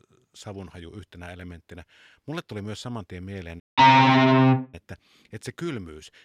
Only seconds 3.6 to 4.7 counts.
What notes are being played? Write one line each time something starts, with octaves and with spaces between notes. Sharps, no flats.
C3 A#5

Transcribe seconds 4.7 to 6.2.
että, että se kylmyys